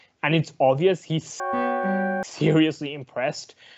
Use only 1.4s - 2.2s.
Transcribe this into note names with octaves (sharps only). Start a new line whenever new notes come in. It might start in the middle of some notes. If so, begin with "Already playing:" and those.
Already playing: F#4 C#5 G5
B3
G3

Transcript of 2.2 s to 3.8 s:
seriously impressed